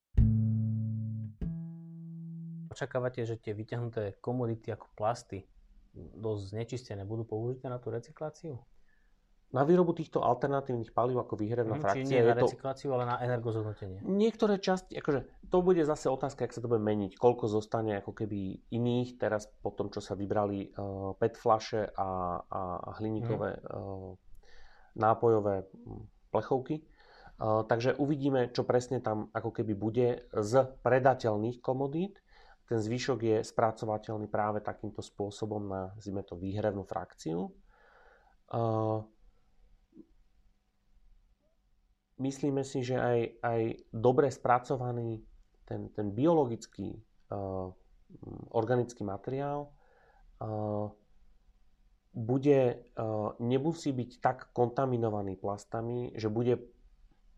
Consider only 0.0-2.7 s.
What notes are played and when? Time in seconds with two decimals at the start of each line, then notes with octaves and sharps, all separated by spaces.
0.17 A2 C#3
1.41 E3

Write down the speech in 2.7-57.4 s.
očakávate, že tie vyťahnuté komodity ako plasty dosť znečistené budú použité na tú recykláciu? Na výrobu týchto alternatívnych palív ako výhrevná mm, frakcia. Čiže nie na recykláciu, to... ale na energozhodnotenie. Niektoré časti, akože to bude zase otázka, ak sa to bude meniť, koľko zostane ako keby iných, teraz po tom, čo sa vybrali uh, PET flaše a, a, a hliníkové mm. uh, nápojové hm, plechovky. Uh, takže uvidíme, čo presne tam ako keby bude z predateľných komodít. Ten zvyšok je spracovateľný práve takýmto spôsobom na, zime to, výhrevnú frakciu. Uh, myslíme si, že aj, aj dobre spracovaný ten, ten biologický uh, organický materiál uh, bude, uh, nemusí byť tak kontaminovaný plastami, že bude